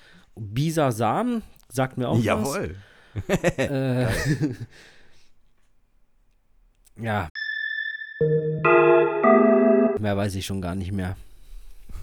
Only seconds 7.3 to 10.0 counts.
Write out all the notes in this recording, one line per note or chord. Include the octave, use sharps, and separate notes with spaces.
A6
D#3
F4 G#4 A#4 E5 G#5 A5
A3 B3 G4 G#4 E5